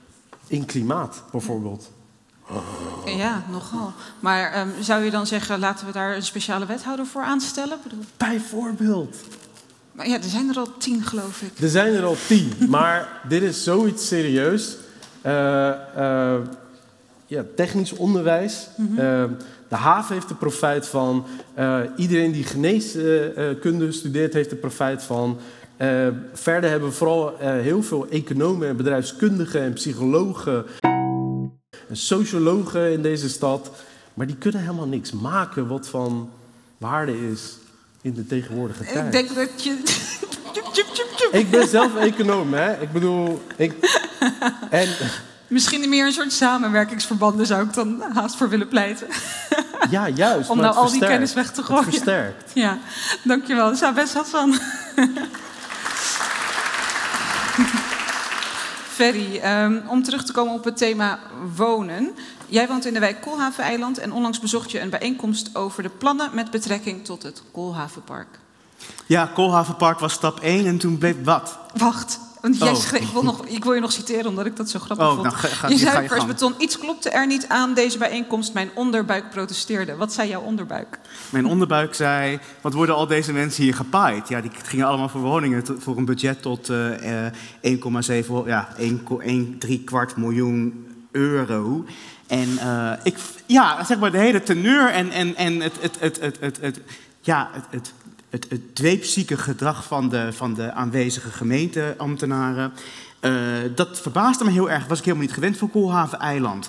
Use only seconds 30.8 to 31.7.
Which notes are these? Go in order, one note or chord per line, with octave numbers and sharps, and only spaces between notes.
C2 E4 F#5 A#5